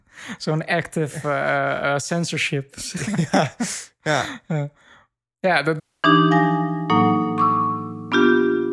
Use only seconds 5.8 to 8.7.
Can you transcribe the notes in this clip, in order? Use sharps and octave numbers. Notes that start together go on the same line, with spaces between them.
E3 D4 D#4 G4
F3 G#5 A#6
A2 F#3 A#3 D#4
C#6 D6 E6
B3 D4 F4 G4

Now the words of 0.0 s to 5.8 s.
Zo'n active eh, eh, censorship. ja, ja. Ja, dat,